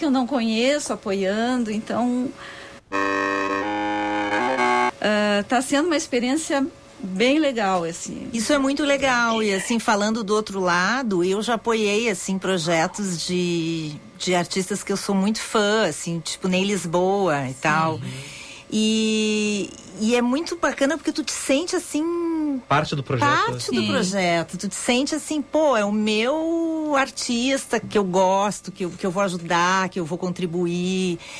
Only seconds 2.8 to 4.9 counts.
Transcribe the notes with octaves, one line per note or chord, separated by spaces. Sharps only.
G2
G2
G#2
G#2
B2
C3
B2